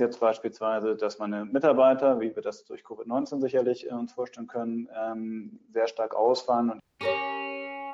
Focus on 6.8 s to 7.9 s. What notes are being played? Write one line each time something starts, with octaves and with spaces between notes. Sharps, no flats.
C#4 G4 A#4 C#5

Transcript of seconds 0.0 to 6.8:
jetzt beispielsweise, dass meine Mitarbeiter, wie wir das durch Covid-19 sicherlich äh, uns vorstellen können, ähm, sehr stark ausfallen und